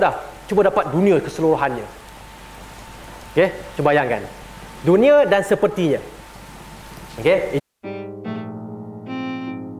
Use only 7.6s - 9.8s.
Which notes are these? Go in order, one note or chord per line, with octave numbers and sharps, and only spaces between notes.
G#2 G3
A#1 A3
G#3
F3 C4
G#2